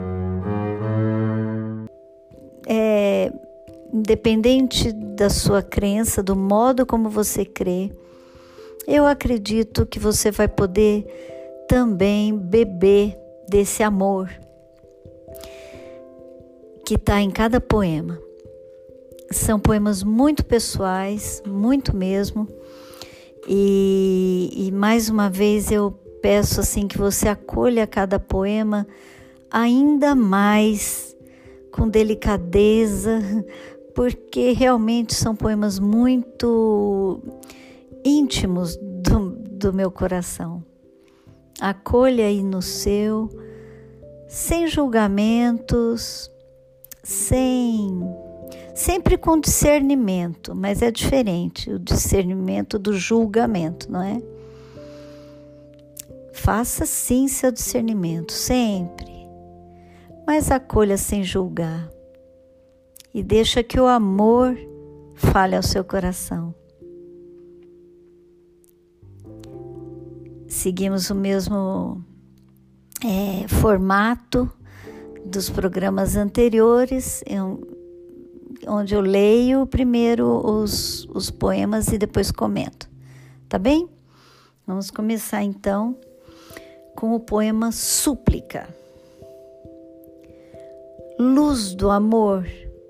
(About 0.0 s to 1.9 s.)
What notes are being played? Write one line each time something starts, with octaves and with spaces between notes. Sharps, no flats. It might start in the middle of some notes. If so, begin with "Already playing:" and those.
Already playing: F#2
G#2
A2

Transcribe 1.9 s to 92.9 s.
é independente da sua crença, do modo como você crê, eu acredito que você vai poder também beber desse amor que está em cada poema. São poemas muito pessoais, muito mesmo. E, e mais uma vez eu peço assim que você acolha cada poema ainda mais com delicadeza, porque realmente são poemas muito íntimos do, do meu coração. Acolha aí no seu, sem julgamentos, sem sempre com discernimento, mas é diferente o discernimento do julgamento, não é? Faça sim seu discernimento, sempre, mas acolha sem julgar e deixa que o amor fale ao seu coração. Seguimos o mesmo é, formato dos programas anteriores, onde eu leio primeiro os, os poemas e depois comento. Tá bem? Vamos começar então com o poema Súplica. Luz do amor